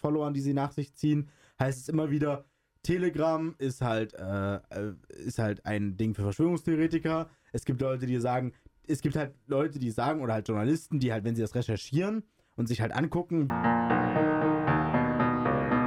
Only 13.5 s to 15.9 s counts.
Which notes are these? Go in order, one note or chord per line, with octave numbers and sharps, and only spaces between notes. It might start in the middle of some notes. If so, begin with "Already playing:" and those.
Already playing: F2 A#2
A#2
B1
D#3
D#3
D#2
B2
B2
C#2
B2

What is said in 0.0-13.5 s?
Followern, die sie nach sich ziehen, heißt es immer wieder, Telegram ist halt, äh, äh, ist halt ein Ding für Verschwörungstheoretiker. Es gibt Leute, die sagen, es gibt halt Leute, die sagen, oder halt Journalisten, die halt, wenn sie das recherchieren und sich halt angucken,